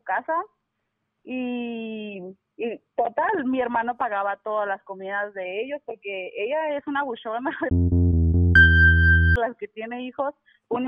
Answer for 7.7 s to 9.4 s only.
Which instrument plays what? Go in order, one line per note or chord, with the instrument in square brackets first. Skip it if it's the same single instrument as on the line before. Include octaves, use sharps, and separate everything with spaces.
[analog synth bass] F2
F2
E2
F2
[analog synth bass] E2 [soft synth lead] G6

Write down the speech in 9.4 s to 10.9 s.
las que tiene hijos, un